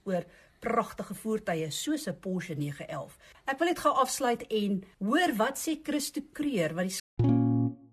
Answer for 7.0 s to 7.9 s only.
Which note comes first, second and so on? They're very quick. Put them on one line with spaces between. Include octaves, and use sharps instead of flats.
A#2 C#4 A#3